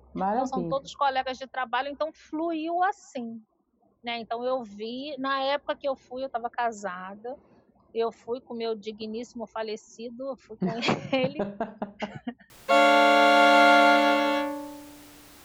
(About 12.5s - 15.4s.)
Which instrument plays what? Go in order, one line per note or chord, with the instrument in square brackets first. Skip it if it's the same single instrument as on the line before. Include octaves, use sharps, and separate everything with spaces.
[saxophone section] A3 F5 [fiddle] D4 C#5